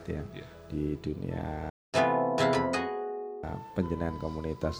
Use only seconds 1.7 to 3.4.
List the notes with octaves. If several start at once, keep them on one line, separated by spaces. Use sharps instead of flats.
C3 E3 A3 B3 F4
E2 C3 E4 F5 F#5
F2 B5
F#4 G#4 D#5 F#5